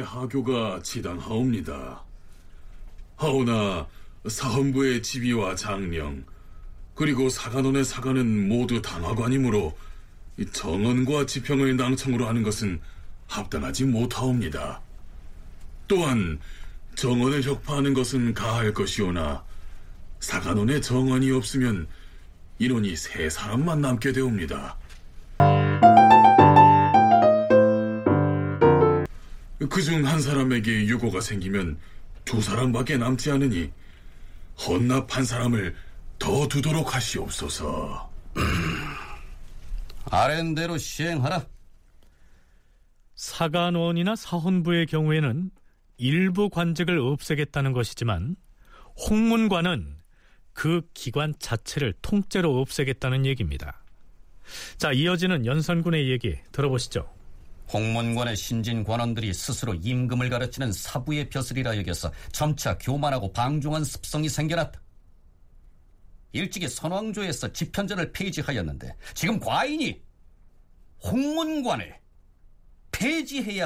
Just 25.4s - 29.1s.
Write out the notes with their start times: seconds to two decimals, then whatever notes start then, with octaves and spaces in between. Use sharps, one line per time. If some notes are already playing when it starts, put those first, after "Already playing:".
Already playing: G2 D3 F5
25.82 A2 F5
25.97 G5
26.10 A5
26.24 G5
26.38 G2 D3 A5
26.56 A5
26.94 A2 G5
27.11 F5
27.22 D#5
27.50 A2 C5
28.06 G2 D3
28.61 F2 D3 A#4
28.81 A4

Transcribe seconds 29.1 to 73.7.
그중한 사람에게 유고가 생기면 두 사람밖에 남지 않으니 헌납한 사람을 더 두도록 하시옵소서. 아랜대로 시행하라. 사간원이나 사헌부의 경우에는 일부 관직을 없애겠다는 것이지만 홍문관은 그 기관 자체를 통째로 없애겠다는 얘기입니다. 자, 이어지는 연산군의 얘기 들어보시죠. 홍문관의 신진 관원들이 스스로 임금을 가르치는 사부의 벼슬이라 여겨서 점차 교만하고 방종한 습성이 생겨났다. 일찍이 선왕조에서 집현전을 폐지하였는데 지금 과인이 홍문관을 폐지해야